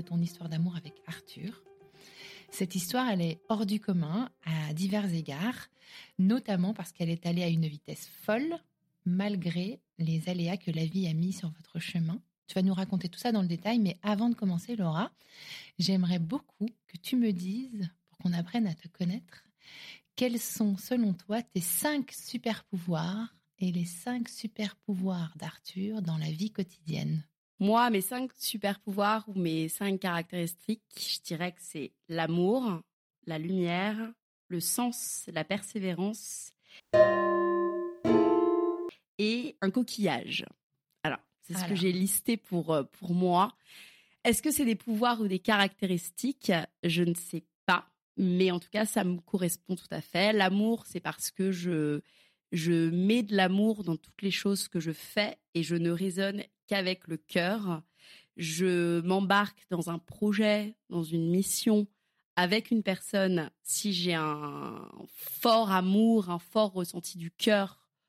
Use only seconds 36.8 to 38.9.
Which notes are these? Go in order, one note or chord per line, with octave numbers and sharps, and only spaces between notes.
G3 F4 D#5
E4 F4 G#4 A4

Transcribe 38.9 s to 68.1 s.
et un coquillage. Alors, c'est ce que j'ai listé pour, euh, pour moi. Est-ce que c'est des pouvoirs ou des caractéristiques? Je ne sais pas. Mais en tout cas, ça me correspond tout à fait. L'amour, c'est parce que je, je mets de l'amour dans toutes les choses que je fais et je ne raisonne qu'avec le cœur je m'embarque dans un projet, dans une mission avec une personne, si j'ai un fort amour, un fort ressenti du cœur